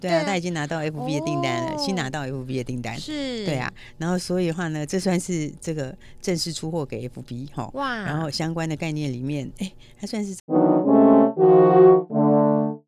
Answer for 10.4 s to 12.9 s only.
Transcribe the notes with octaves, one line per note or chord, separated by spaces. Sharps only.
D#3 E3 F#3 B3 D4 D#4
C3 G#3 A3 C#4
D#3 F3 F#4
D3 A3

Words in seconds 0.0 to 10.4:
对啊，他已经拿到 FB 的订单了，新拿到 FB 的订单。是。对啊，然后所以的话呢，这算是这个正式出货给 FB 哈。哇。然后相关的概念里面，哎，它算是。